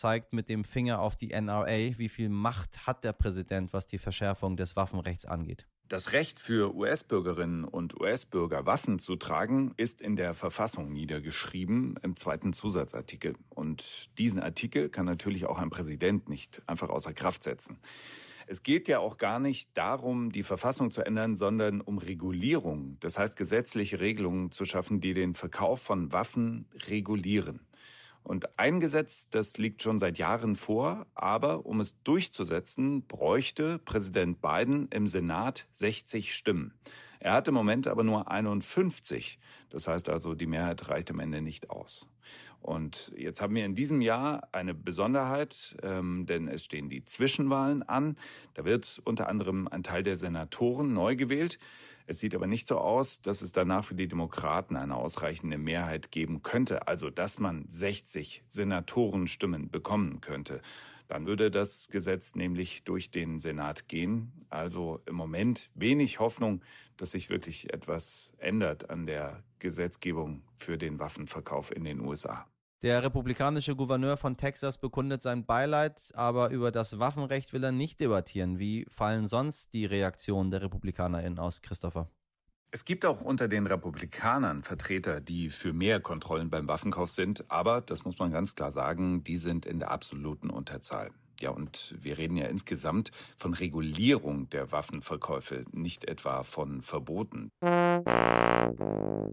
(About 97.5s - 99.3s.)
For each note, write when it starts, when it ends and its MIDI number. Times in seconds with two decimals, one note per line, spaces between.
97.63 97.96 53
98.06 98.68 34
98.79 99.28 32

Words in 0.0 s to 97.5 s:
zeigt mit dem Finger auf die NRA, wie viel Macht hat der Präsident, was die Verschärfung des Waffenrechts angeht. Das Recht für US-Bürgerinnen und US-Bürger Waffen zu tragen ist in der Verfassung niedergeschrieben im zweiten Zusatzartikel. Und diesen Artikel kann natürlich auch ein Präsident nicht einfach außer Kraft setzen. Es geht ja auch gar nicht darum, die Verfassung zu ändern, sondern um Regulierung, das heißt gesetzliche Regelungen zu schaffen, die den Verkauf von Waffen regulieren. Und ein Gesetz, das liegt schon seit Jahren vor, aber um es durchzusetzen, bräuchte Präsident Biden im Senat 60 Stimmen. Er hat im Moment aber nur 51. Das heißt also, die Mehrheit reicht am Ende nicht aus. Und jetzt haben wir in diesem Jahr eine Besonderheit, ähm, denn es stehen die Zwischenwahlen an. Da wird unter anderem ein Teil der Senatoren neu gewählt. Es sieht aber nicht so aus, dass es danach für die Demokraten eine ausreichende Mehrheit geben könnte, also dass man 60 Senatorenstimmen bekommen könnte. Dann würde das Gesetz nämlich durch den Senat gehen. Also im Moment wenig Hoffnung, dass sich wirklich etwas ändert an der Gesetzgebung für den Waffenverkauf in den USA. Der republikanische Gouverneur von Texas bekundet sein Beileid, aber über das Waffenrecht will er nicht debattieren. Wie fallen sonst die Reaktionen der RepublikanerInnen aus, Christopher? Es gibt auch unter den Republikanern Vertreter, die für mehr Kontrollen beim Waffenkauf sind, aber, das muss man ganz klar sagen, die sind in der absoluten Unterzahl. Ja, und wir reden ja insgesamt von Regulierung der Waffenverkäufe, nicht etwa von Verboten.